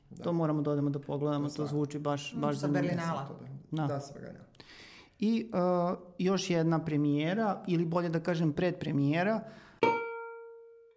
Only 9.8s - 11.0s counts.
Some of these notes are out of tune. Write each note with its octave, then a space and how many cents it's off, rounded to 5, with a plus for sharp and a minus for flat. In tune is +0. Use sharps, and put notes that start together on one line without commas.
A#4 -15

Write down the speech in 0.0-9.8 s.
Da. To moramo da odemo da pogledamo, to, to zvuči baš, mm, baš za Berlinala. Da, da sa Berlinala. I uh, još jedna premijera, ili bolje da kažem predpremijera, uh,